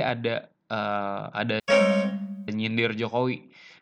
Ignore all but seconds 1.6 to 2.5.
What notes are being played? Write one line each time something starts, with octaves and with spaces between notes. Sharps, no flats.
G#3 C4 D#4 A#4 C#5
G3
G#3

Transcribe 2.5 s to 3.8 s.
nyindir Jokowi